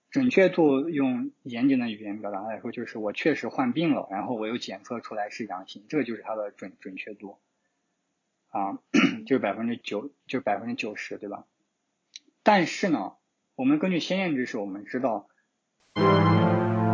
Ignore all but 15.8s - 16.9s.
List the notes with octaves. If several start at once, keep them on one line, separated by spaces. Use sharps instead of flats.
G#2 E3 G3 C6
A2 F3